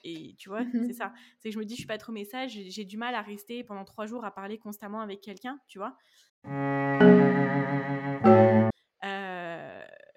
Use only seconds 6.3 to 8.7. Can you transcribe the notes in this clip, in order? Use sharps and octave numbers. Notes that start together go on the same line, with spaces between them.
C#3
F#3 B3 G#4
A2 A3 F#4 C#5